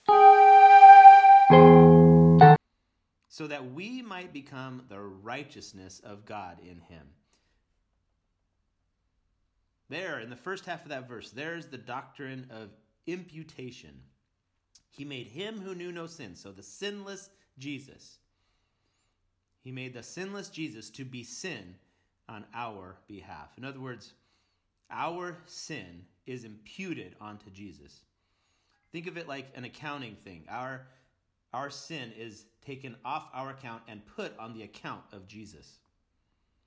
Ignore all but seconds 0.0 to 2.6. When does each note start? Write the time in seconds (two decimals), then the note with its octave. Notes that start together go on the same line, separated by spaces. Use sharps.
0.09 G#4 G5
1.50 E2 G#4 C5
2.41 D#3 A4 F#5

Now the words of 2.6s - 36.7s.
so that we might become the righteousness of God in him. There, in the first half of that verse, there's the doctrine of imputation. He made him who knew no sin, so the sinless Jesus. He made the sinless Jesus to be sin on our behalf. In other words, our sin is imputed onto Jesus. Think of it like an accounting thing. Our, our sin is taken off our account and put on the account of Jesus